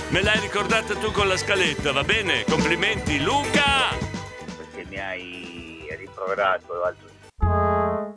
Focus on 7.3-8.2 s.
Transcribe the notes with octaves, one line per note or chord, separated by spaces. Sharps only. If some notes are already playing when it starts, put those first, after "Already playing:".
F2 G#3 A3 G#4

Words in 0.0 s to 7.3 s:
Me l'hai ricordata tu con la scaletta, va bene? Complimenti, Luca! Perché mi hai rimproverato l'altro